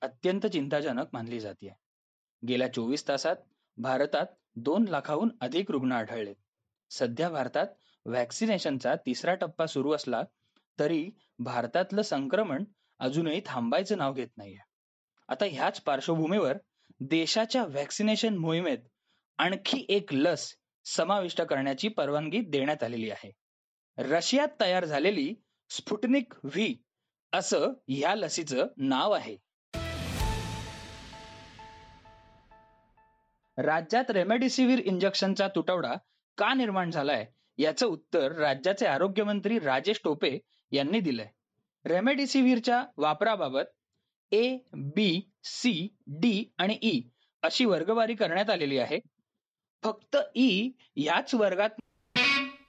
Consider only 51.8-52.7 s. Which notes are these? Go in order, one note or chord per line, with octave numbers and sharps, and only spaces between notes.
B3
C#4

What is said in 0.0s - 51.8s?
अत्यंत चिंताजनक मानली जाते गेल्या चोवीस तासात भारतात दोन लाखाहून अधिक रुग्ण आढळले. सध्या भारतात व्हॅक्सिनेशनचा तिसरा टप्पा सुरू असला तरी भारतातलं संक्रमण अजूनही थांबायचं नाव घेत नाहीये. आता ह्याच पार्श्वभूमीवर देशाच्या व्हॅक्सिनेशन मोहिमेत आणखी एक लस समाविष्ट करण्याची परवानगी देण्यात आलेली आहे. रशियात तयार झालेली स्फुटनिक व्ही असं ह्या लसीचं नाव आहे. राज्यात रेमडेसिवीर इंजेक्शनचा तुटवडा का निर्माण झालाय? याचं उत्तर राज्याचे आरोग्यमंत्री राजेश टोपे यांनी दिलंय. रेमडेसिवीरच्या वापराबाबत ए बी सी डी आणि ई अशी वर्गवारी करण्यात आलेली आहे. फक्त ई याच वर्गात